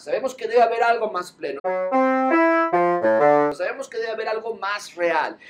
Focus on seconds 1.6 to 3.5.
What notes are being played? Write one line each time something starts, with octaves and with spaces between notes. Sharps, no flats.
F#3
C4
E4
F3
A2
D3